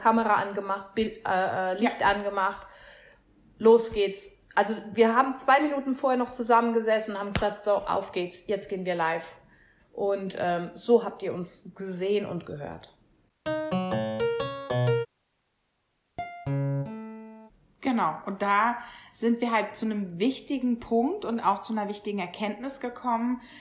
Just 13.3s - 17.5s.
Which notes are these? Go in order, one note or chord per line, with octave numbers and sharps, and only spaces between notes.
D#4
F#3
A2
A#4
C#4
B2
A#4
F5
C#3
A3